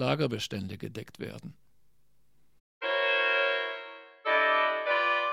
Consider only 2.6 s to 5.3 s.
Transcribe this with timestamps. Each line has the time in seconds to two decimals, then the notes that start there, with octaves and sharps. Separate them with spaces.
2.83 E4 F#4 A#4 C5 C#5
4.26 D4 E4 G4 A4 D5 D#5
4.86 F4 G4 B4 D5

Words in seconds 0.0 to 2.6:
Lagerbestände gedeckt werden.